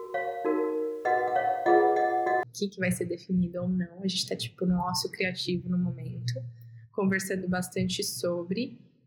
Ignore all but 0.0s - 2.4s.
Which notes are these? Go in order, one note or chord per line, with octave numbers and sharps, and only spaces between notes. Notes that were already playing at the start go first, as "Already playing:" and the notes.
Already playing: F#4 A#4
C#5 F5
D#4 F#4 A#4
F#4 B4 D#5 F#5
F#5
C#5 F5
F4 G#4 B4 D#5 F#5
D#5 F#5
F#4 D#5 F#5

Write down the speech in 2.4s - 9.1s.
que, que vai ser definido ou não, a gente está tipo no ócio criativo no momento, conversando bastante sobre.